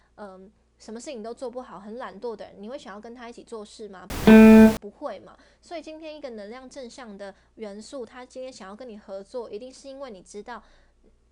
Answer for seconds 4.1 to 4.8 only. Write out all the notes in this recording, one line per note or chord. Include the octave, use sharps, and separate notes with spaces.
A3